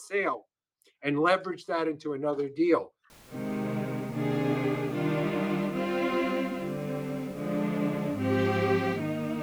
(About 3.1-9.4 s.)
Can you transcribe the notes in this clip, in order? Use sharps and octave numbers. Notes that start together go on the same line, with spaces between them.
C3 D#3 G#3
C3 D#3 A#3 D4 G#4
D#3 G3 D4 F4
G3 C4 F4
D3 G3 C4
D3 F3 G#3 D4
G#2 F3 C4 G4
D#3 A#3 D#4